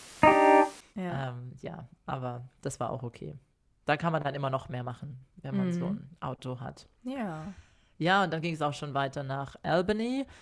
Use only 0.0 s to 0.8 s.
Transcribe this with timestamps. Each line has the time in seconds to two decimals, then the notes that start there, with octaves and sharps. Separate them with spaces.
0.23 D#4
0.27 G4
0.31 D4